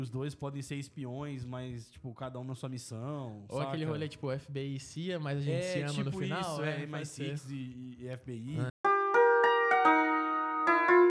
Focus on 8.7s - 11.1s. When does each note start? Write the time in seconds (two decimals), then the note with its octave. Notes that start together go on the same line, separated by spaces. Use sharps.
8.85 G4
9.14 A#4
9.44 A#5
9.71 F#5
9.85 D#4
10.67 E4
10.88 F4